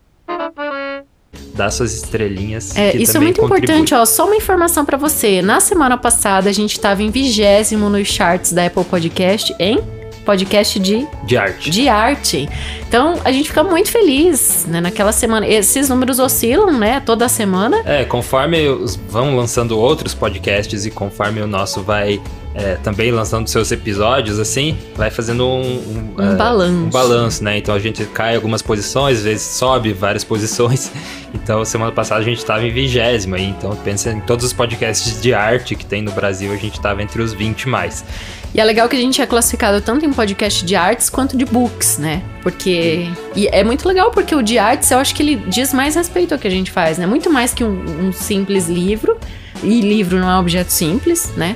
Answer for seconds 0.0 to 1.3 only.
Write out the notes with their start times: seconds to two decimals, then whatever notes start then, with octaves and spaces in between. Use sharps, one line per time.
0.29 D#4 F4
0.39 D4 E4
0.59 D4
0.70 C#4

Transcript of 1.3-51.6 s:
dar suas estrelinhas. É, isso é muito contribui. importante, ó. Só uma informação para você. Na semana passada a gente tava em vigésimo nos charts da Apple Podcast em podcast de de arte. De arte. Então a gente fica muito feliz, né? Naquela semana, esses números oscilam, né? Toda semana. É, conforme vão lançando outros podcasts e conforme o nosso vai é, também lançando seus episódios, assim, vai fazendo um, um, um é, balanço. Um balanço, né? Então a gente cai algumas posições, às vezes sobe várias posições. Então, semana passada a gente estava em vigésima, então pensa em todos os podcasts de arte que tem no Brasil, a gente estava entre os 20 mais. E é legal que a gente é classificado tanto em podcast de artes quanto de books, né? Porque. E é muito legal porque o de artes eu acho que ele diz mais respeito ao que a gente faz, né? Muito mais que um, um simples livro. E livro não é um objeto simples, né?